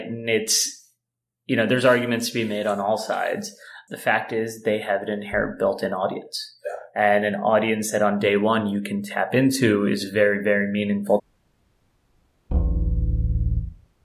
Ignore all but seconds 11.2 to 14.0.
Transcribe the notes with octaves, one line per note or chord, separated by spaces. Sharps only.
D1 A1 E2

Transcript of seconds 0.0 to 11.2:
And it's, you know, there's arguments to be made on all sides. The fact is they have an inherent built-in audience. Yeah. And an audience that on day one you can tap into is very, very meaningful